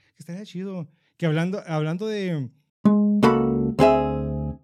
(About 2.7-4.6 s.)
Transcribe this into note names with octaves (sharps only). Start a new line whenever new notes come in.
G#3
C#2 A#3 F#4 A4 B5
D2 C4 G#4 E5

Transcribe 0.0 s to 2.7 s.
que estaría chido. Que hablando, hablando de,